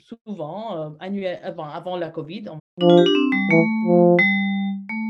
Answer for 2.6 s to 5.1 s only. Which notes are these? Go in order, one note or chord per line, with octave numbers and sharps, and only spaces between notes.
F3 D4
F4
G4
D4
C4
G3
E3 A3
F3
G3
A3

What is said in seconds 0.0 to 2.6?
souvent euh, annuel, avant, la COVID.